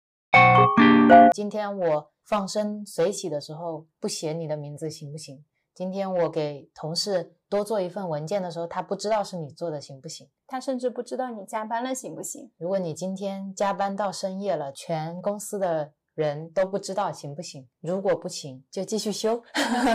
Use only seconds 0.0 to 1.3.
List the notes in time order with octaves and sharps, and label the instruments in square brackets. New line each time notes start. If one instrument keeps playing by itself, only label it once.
[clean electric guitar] B1 C5 F#5 [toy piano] G5 C#6
[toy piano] G#4 C#6
[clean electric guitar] A#3 D4 G4 [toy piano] D6
[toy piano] C5 F5 G#5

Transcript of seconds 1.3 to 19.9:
今天我放生水洗的时候不写你的名字，行不行？今天我给同事多做一份文件的时候，他不知道是你做的，行不行？他甚至不知道你加班了，行不行？如果你今天加班到深夜了，全公司的人都不知道行不行？如果不行，就继续修。